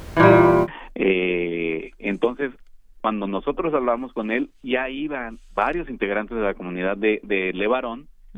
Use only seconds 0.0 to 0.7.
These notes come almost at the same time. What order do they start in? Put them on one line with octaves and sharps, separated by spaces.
E3 A#2 G3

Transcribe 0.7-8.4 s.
Eh, entonces, cuando nosotros hablamos con él, ya iban varios integrantes de la comunidad de, de Levarón